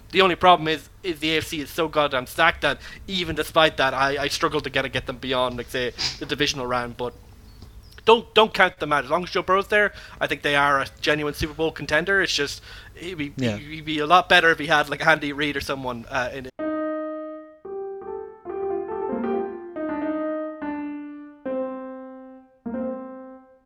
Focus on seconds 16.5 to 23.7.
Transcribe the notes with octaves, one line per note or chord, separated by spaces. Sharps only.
D#4
G4
G4
A4
F4
G4
G4
F4
A4
G4
A4
C4
A#3
G4
F4
D#4
D4
D#4
D4
C4
A#3
C4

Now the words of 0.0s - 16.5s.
The only problem is is the AFC is so goddamn stacked that even despite that, I, I struggle to get to get them beyond like say the divisional round. But don't don't count them out. As long as Joe Burrow's there, I think they are a genuine Super Bowl contender. It's just he'd be, yeah. he'd be a lot better if he had like Andy Reid or someone uh, in,